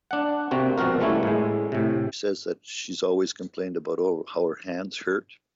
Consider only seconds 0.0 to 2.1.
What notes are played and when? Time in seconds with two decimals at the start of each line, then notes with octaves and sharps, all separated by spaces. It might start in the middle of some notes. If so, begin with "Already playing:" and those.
0.11 D4 F#5
0.51 C3 A#3 C4 F#4
0.78 B2 F3 C4 F#4 A#4
1.00 E3 G3 A3 A#3 C#4 E4
1.23 A2 G#3
1.72 A2 C3